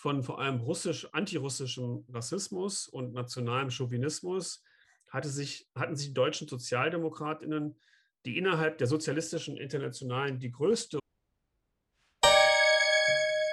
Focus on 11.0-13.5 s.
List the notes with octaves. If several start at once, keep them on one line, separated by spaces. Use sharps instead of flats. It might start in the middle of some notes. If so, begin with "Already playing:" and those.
D5 D#5 G5 A#5 G#6 C#7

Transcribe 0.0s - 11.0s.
von vor allem russisch, antirussischem Rassismus und nationalem Chauvinismus hatte sich, hatten sich die deutschen Sozialdemokratinnen, die innerhalb der sozialistischen Internationalen die größte